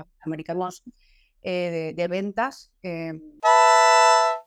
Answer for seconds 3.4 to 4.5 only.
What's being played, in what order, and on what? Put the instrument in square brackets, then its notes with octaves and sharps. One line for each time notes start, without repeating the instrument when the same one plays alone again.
[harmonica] B4 E5 A5